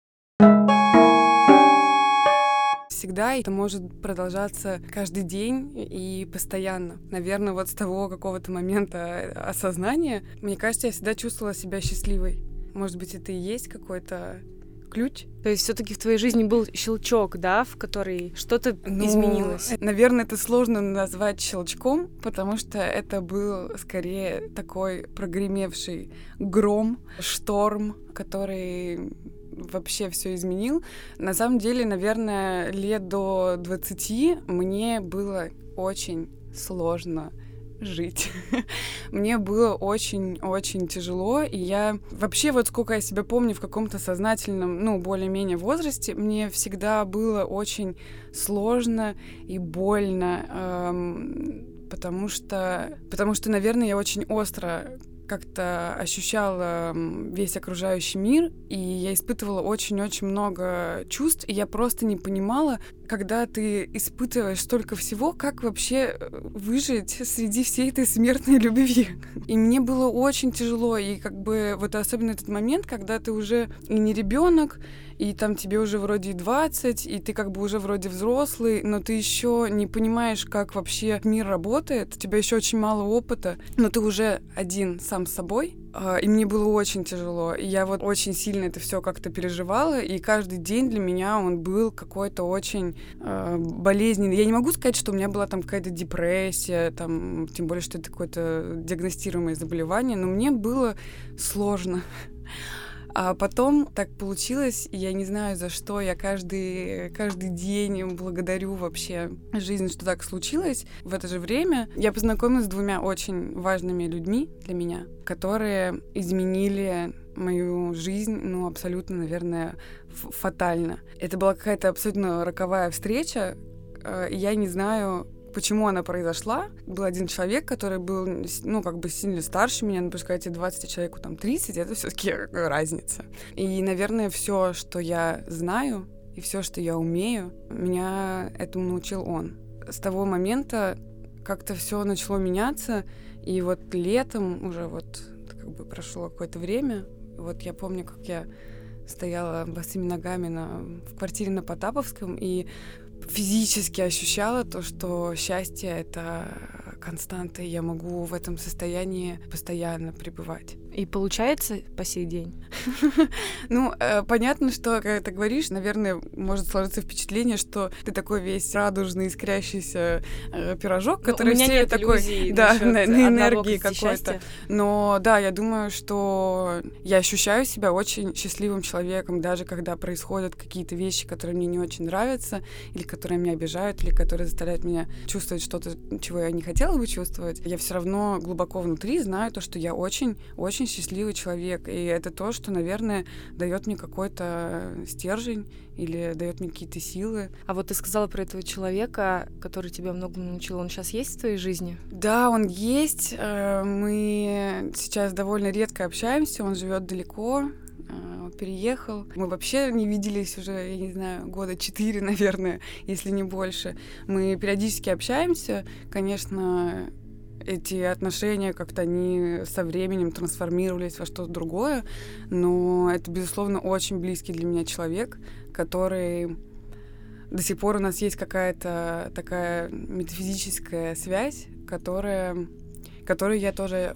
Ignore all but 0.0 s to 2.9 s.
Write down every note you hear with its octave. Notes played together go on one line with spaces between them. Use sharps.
G#3 E5
C#5 G#5 C#6
A#3 E4
C#4 D4 G4
D5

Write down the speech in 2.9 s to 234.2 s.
всегда, и это может продолжаться каждый день и постоянно. Наверное, вот с того какого-то момента осознания, мне кажется, я всегда чувствовала себя счастливой. Может быть, это и есть какой-то ключ. То есть все-таки в твоей жизни был щелчок, да, в который что-то ну, изменилось? Наверное, это сложно назвать щелчком, потому что это был скорее такой прогремевший гром, шторм, который вообще все изменил. На самом деле, наверное, лет до 20 мне было очень сложно жить. Мне было очень-очень тяжело, и я вообще вот сколько я себя помню в каком-то сознательном, ну, более-менее возрасте, мне всегда было очень сложно и больно, эм, потому что, потому что, наверное, я очень остро как-то ощущала весь окружающий мир, и я испытывала очень-очень много чувств, и я просто не понимала, когда ты испытываешь столько всего, как вообще э, выжить среди всей этой смертной любви. И мне было очень тяжело, и как бы вот особенно этот момент, когда ты уже и не ребенок, и там тебе уже вроде 20, и ты как бы уже вроде взрослый, но ты еще не понимаешь, как вообще мир работает, у тебя еще очень мало опыта, но ты уже один сам с собой, и мне было очень тяжело. И я вот очень сильно это все как-то переживала. И каждый день для меня он был какой-то очень э, болезненный. Я не могу сказать, что у меня была там какая-то депрессия, там, тем более, что это какое-то диагностируемое заболевание, но мне было сложно. А потом так получилось, я не знаю за что, я каждый, каждый день благодарю вообще жизнь, что так случилось. В это же время я познакомилась с двумя очень важными людьми для меня, которые изменили мою жизнь, ну, абсолютно, наверное, фатально. Это была какая-то абсолютно роковая встреча, э, я не знаю, почему она произошла. Был один человек, который был, ну, как бы сильно старше меня, ну, пускай эти 20, а человеку там 30, это все таки разница. И, наверное, все, что я знаю, и все, что я умею, меня этому научил он. С того момента как-то все начало меняться, и вот летом уже вот как бы прошло какое-то время, вот я помню, как я стояла босыми ногами на, в квартире на Потаповском и физически ощущала то, что счастье— это константа, и я могу в этом состоянии постоянно пребывать. И получается по сей день? Ну, э, понятно, что, когда ты говоришь, наверное, может сложиться впечатление, что ты такой весь радужный, искрящийся э, пирожок, ну, который все такой, да, на, на энергии какой-то. Но да, я думаю, что я ощущаю себя очень счастливым человеком, даже когда происходят какие-то вещи, которые мне не очень нравятся, или которые меня обижают, или которые заставляют меня чувствовать что-то, чего я не хотела бы чувствовать. Я все равно глубоко внутри знаю то, что я очень-очень счастливый человек. И это то, что, наверное, дает мне какой-то стержень или дает мне какие-то силы. А вот ты сказала про этого человека, который тебя многому научил. Он сейчас есть в твоей жизни? Да, он есть. Э, мы сейчас довольно редко общаемся. Он живет далеко э, переехал. Мы вообще не виделись уже, я не знаю, года четыре, наверное, если не больше. Мы периодически общаемся. Конечно, эти отношения как-то они со временем трансформировались во что-то другое, но это, безусловно, очень близкий для меня человек, который до сих пор у нас есть какая-то такая метафизическая связь, которая, которую я тоже